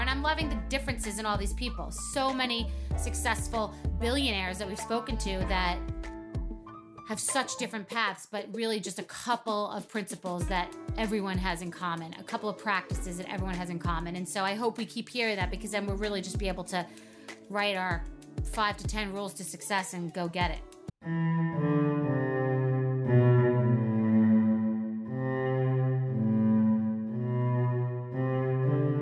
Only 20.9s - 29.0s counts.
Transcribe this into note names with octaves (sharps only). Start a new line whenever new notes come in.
E3
D3
C3
B2
A2
C3
A2
B2
C3
D3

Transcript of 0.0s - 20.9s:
And I'm loving the differences in all these people. So many successful billionaires that we've spoken to that have such different paths, but really just a couple of principles that everyone has in common, a couple of practices that everyone has in common. And so I hope we keep hearing that because then we'll really just be able to write our five to 10 rules to success and go get it.